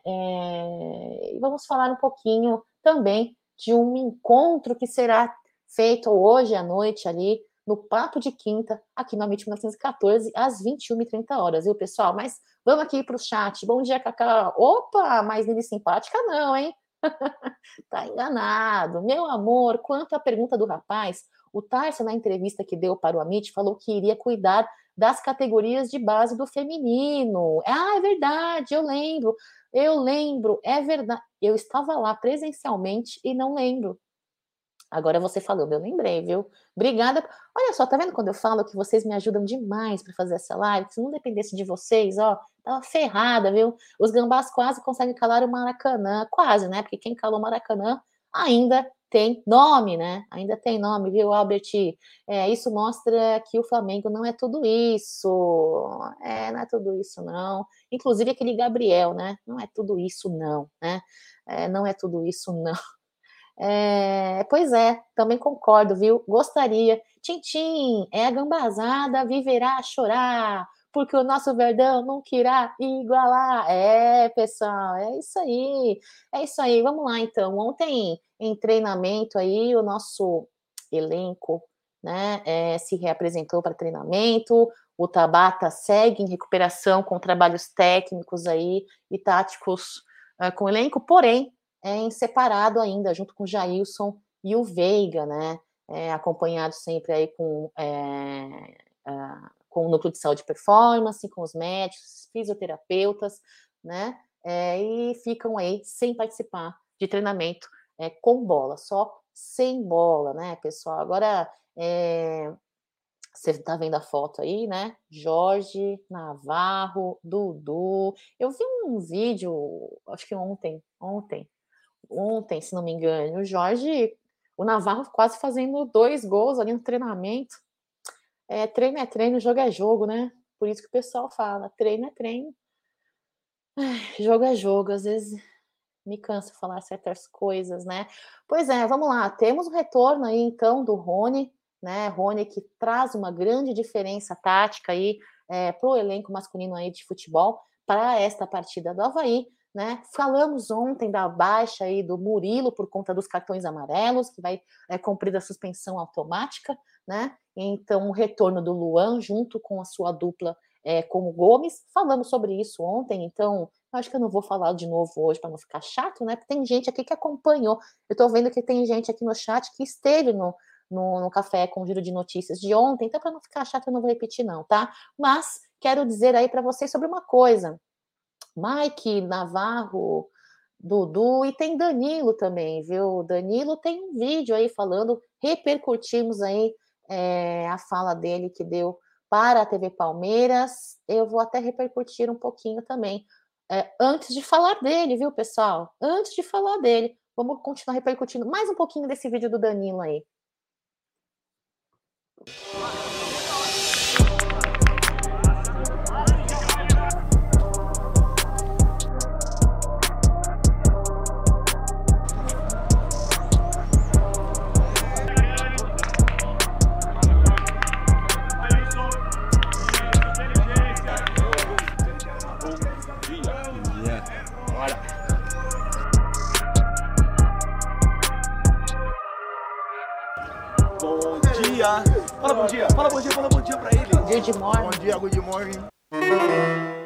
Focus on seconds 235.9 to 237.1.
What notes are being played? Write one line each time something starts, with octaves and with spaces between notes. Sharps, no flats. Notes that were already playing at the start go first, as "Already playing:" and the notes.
D#3
F#4
G3
F4
E3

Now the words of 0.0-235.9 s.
é, vamos falar um pouquinho também de um encontro que será feito hoje à noite ali no Papo de Quinta, aqui no Amit 1914, às 21h30 horas, viu, pessoal? Mas vamos aqui para o chat. Bom dia, Cacá. Opa, mais linda simpática não, hein? tá enganado. Meu amor, quanto à pergunta do rapaz, o Tarso, na entrevista que deu para o Amit, falou que iria cuidar das categorias de base do feminino. Ah, é verdade, eu lembro. Eu lembro, é verdade. Eu estava lá presencialmente e não lembro Agora você falando, eu lembrei, viu? Obrigada. Olha só, tá vendo quando eu falo que vocês me ajudam demais para fazer essa live? Se não dependesse de vocês, ó, tava ferrada, viu? Os gambás quase conseguem calar o Maracanã, quase, né? Porque quem calou o Maracanã ainda tem nome, né? Ainda tem nome, viu, Albert? É, isso mostra que o Flamengo não é tudo isso. É, não é tudo isso, não. Inclusive aquele Gabriel, né? Não é tudo isso, não, né? É, não é tudo isso, não. É, pois é, também concordo, viu? Gostaria. Tintim, é a gambazada viverá a chorar, porque o nosso Verdão nunca irá igualar. É, pessoal, é isso aí. É isso aí. Vamos lá, então. Ontem, em treinamento aí, o nosso elenco né, é, se reapresentou para treinamento. O Tabata segue em recuperação com trabalhos técnicos aí e táticos uh, com o elenco, porém, é, em separado ainda, junto com o Jailson e o Veiga, né? É, acompanhado sempre aí com, é, com o núcleo de saúde performance, com os médicos, fisioterapeutas, né? É, e ficam aí sem participar de treinamento é, com bola, só sem bola, né, pessoal? Agora, você está vendo a foto aí, né? Jorge, Navarro, Dudu. Eu vi um vídeo, acho que ontem, ontem, ontem, se não me engano, o Jorge, o Navarro quase fazendo dois gols ali no treinamento. É, treino é treino, jogo é jogo, né? Por isso que o pessoal fala, treino é treino, Ai, jogo é jogo. Às vezes me cansa falar certas coisas, né? Pois é, vamos lá. Temos o retorno aí, então, do Rony, né? Rony que traz uma grande diferença tática aí é, para o elenco masculino aí de futebol para esta partida do Havaí. Né? Falamos ontem da baixa aí do Murilo por conta dos cartões amarelos, que vai é, cumprir a suspensão automática, né? Então, o retorno do Luan junto com a sua dupla é, com o Gomes. Falamos sobre isso ontem, então acho que eu não vou falar de novo hoje para não ficar chato, né? Porque tem gente aqui que acompanhou. Eu estou vendo que tem gente aqui no chat que esteve no, no, no café com o giro de notícias de ontem, então para não ficar chato eu não vou repetir não, tá? Mas quero dizer aí para vocês sobre uma coisa. Mike Navarro, Dudu e tem Danilo também, viu? Danilo tem um vídeo aí falando, repercutimos aí é, a fala dele que deu para a TV Palmeiras. Eu vou até repercutir um pouquinho também. É, antes de falar dele, viu, pessoal? Antes de falar dele, vamos continuar repercutindo mais um pouquinho desse vídeo do Danilo aí. Bom dia, fala bom dia, fala bom dia pra ele. Good morning. Bom dia, good morning.